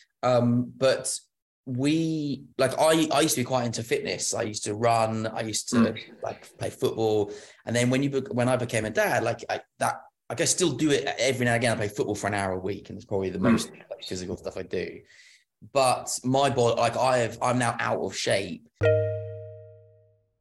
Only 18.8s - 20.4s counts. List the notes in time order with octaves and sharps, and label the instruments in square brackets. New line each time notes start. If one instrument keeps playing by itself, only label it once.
[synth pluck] G#2 A#4 D#5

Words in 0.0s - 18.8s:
um, but we like I I used to be quite into fitness. I used to run. I used to like play football, and then when you when I became a dad, like I, that. I guess still do it every now and again. I play football for an hour a week, and it's probably the hmm. most like, physical stuff I do. But my body, like I have, I'm now out of shape.